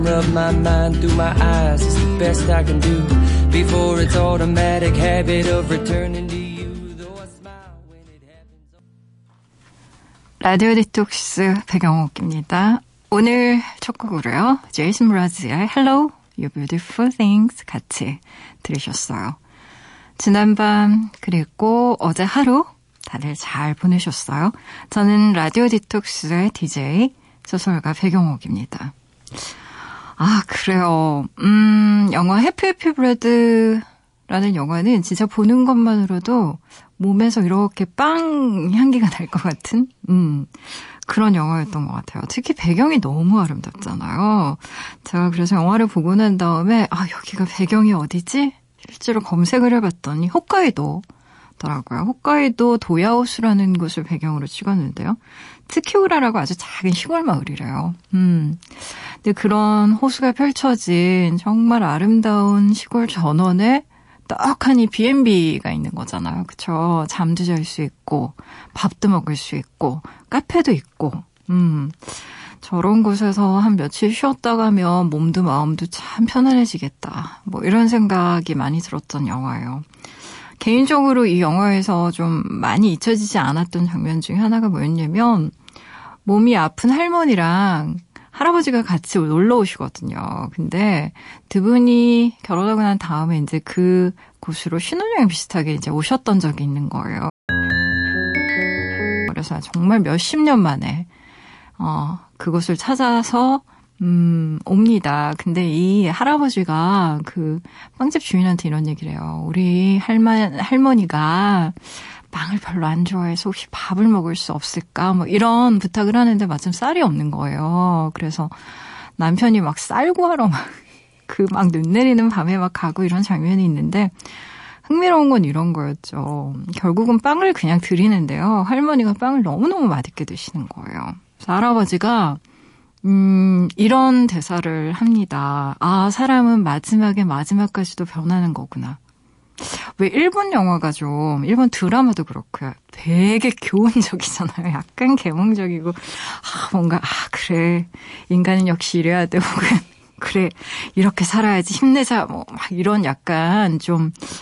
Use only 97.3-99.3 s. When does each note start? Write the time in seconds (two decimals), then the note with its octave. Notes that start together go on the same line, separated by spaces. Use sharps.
97.49 F2 G#6
97.70 F2 A6
97.92 F2
98.14 F#3
98.35 D4 C#7
98.49 B6
98.56 F#3
98.62 C#7
98.77 F#2
98.99 G#3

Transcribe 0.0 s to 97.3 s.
Rub my mind through my eyes. It's the best I can do before it's automatic habit of returning to you. Though I smile when it happens. 라디오 디톡스 배경옥입니다. 오늘 첫 곡으로요. 제이슨 브라즈의 Hello, You Beautiful Things 같이 들으셨어요. 지난밤 그리고 어제 하루 다들 잘 보내셨어요? 저는 라디오 디톡스의 DJ 소설가 배경옥입니다. 아, 그래요. 음, 영화 해피 해피 브레드라는 영화는 진짜 보는 것만으로도 몸에서 이렇게 빵 향기가 날 것 같은, 음, 그런 영화였던 것 같아요. 특히 배경이 너무 아름답잖아요. 제가 그래서 영화를 보고 난 다음에, 아, 여기가 배경이 어디지? 실제로 검색을 해봤더니, 홋카이도 더라고요. 홋카이도 도야오수라는 곳을 배경으로 찍었는데요. 트키우라라고 아주 작은 시골 마을이래요. 음. 근데 그런 호수가 펼쳐진 정말 아름다운 시골 전원에 떡하니 B&B가 있는 거잖아요. 그쵸? 잠도 잘 수 있고, 밥도 먹을 수 있고, 카페도 있고, 음. 저런 곳에서 한 며칠 쉬었다 가면 몸도 마음도 참 편안해지겠다. 뭐 이런 생각이 많이 들었던 영화예요. 개인적으로 이 영화에서 좀 많이 잊혀지지 않았던 장면 중에 하나가 뭐였냐면 몸이 아픈 할머니랑 할아버지가 같이 놀러 오시거든요. 근데 두 분이 결혼하고 난 다음에 이제 그 곳으로 신혼여행 비슷하게 이제 오셨던 적이 있는 거예요.